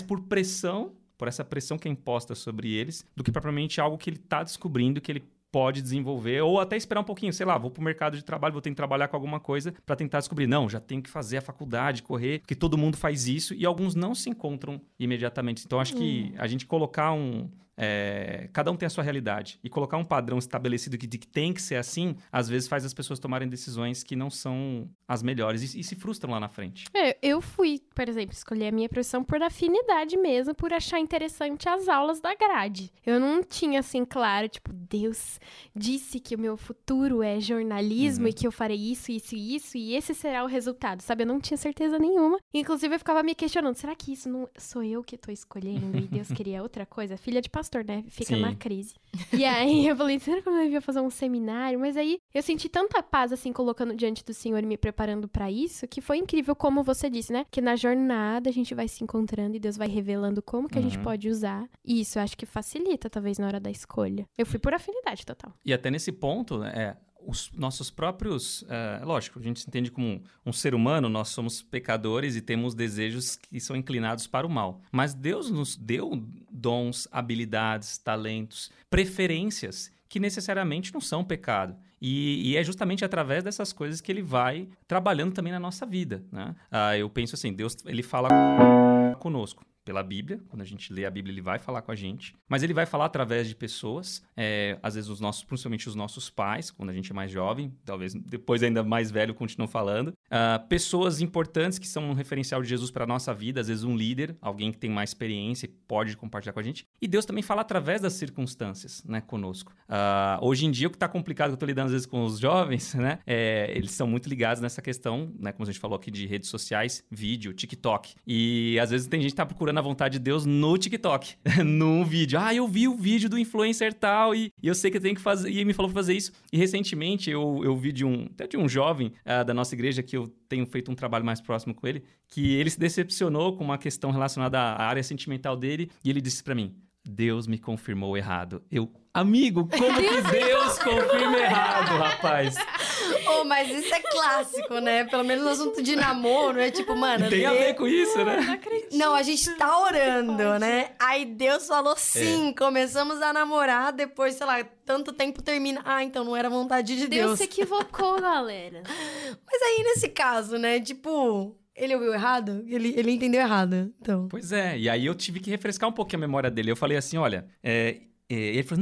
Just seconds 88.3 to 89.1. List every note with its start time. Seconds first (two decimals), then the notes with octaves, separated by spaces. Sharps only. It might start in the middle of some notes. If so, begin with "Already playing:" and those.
Already playing: C#2 F#5
88.58 B2 B3